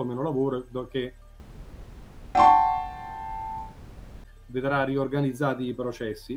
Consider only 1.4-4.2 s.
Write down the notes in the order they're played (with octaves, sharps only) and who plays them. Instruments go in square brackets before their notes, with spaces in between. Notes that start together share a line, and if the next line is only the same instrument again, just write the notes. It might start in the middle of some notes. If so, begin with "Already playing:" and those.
[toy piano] F#5 C#6 [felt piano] G5 A5 C6